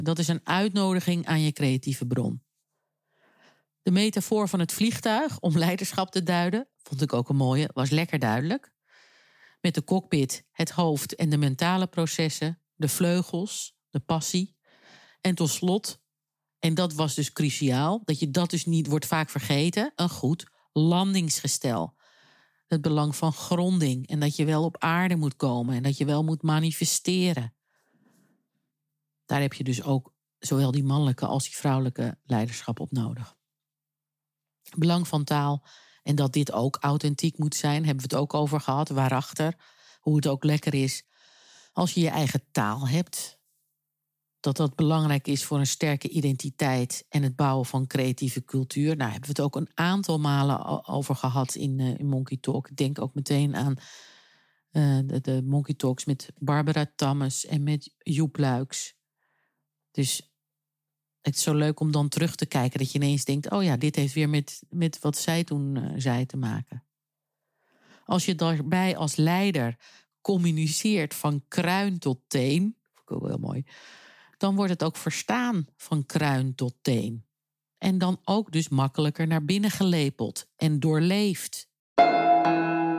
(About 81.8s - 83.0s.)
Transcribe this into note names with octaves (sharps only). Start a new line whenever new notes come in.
E3 F5
E3